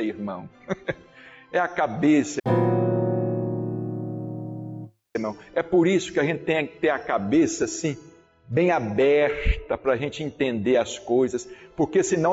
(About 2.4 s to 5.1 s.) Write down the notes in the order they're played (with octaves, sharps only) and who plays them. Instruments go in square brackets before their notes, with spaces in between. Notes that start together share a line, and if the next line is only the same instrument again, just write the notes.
[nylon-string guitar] A#2 D#3 F#3 B3 C4